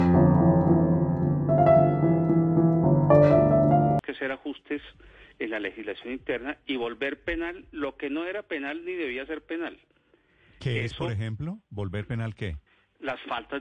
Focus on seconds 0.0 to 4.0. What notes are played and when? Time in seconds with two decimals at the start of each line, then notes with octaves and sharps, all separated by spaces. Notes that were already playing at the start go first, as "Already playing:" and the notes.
Already playing: F2
0.14 G1
0.40 E3
0.68 E3
0.95 G1
1.22 G1
1.48 G1 E5
1.58 F5
1.66 E5
1.76 G1
2.02 E3
2.29 E3
2.57 E3
2.83 G1
3.10 D3 D5
3.31 E5
3.37 D2
3.51 E5
3.64 D2
3.71 F5